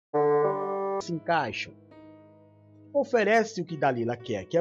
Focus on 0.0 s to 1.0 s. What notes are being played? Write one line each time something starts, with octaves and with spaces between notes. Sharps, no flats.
D3
G3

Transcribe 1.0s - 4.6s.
se encaixam. Oferece o que Dalila quer, que é